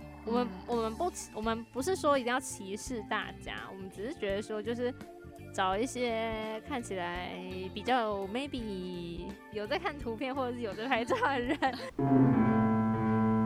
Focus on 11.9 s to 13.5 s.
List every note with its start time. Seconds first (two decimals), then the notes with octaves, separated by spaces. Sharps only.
11.99 C#3
12.07 C3
12.16 B2
12.23 A#2
12.33 A2
12.94 A2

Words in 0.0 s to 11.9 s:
我们我们不我们不是说一定要歧视大家，我们只是觉得说就是找一些看起来 比较 maybe 有在看图片或者是有在拍照的人，